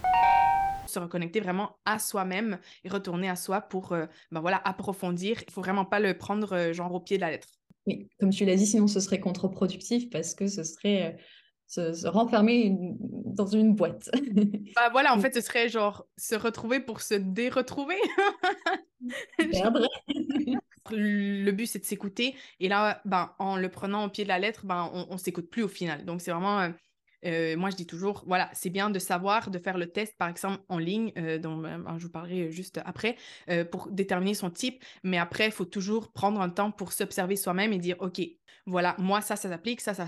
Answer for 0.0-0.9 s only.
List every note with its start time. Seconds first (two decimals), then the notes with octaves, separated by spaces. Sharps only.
0.04 F#5
0.14 A#5
0.23 G5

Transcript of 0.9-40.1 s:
se reconnecter vraiment à soi-même et retourner à soi pour, euh, ben voilà, approfondir. Il faut vraiment pas le prendre genre au pied de la lettre. Oui, comme tu l'as dit, sinon ce serait contre-productif parce que ce serait... Se, renfermer dans une boîte. bah voilà, en fait, ce serait genre se retrouver pour se déretrouver. le but, c'est de s'écouter. Et là, ben, en le prenant au pied de la lettre, ben, on, ne s'écoute plus au final. Donc, c'est vraiment... Euh, euh, moi, je dis toujours, voilà, c'est bien de savoir, de faire le test, par exemple, en ligne, euh, dont ben, je vous parlerai juste après, pour déterminer son type. Mais après, il faut toujours prendre un temps pour s'observer soi-même et dire, OK, voilà, moi, ça, ça s'applique, ça, ça